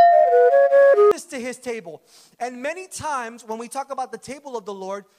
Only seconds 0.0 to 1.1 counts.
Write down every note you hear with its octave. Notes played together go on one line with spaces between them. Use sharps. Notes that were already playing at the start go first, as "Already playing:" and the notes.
Already playing: F5
D#5
C5
B4
C#5
C#5
G#4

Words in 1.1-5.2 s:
us to his table. And many times when we talk about the table of the Lord,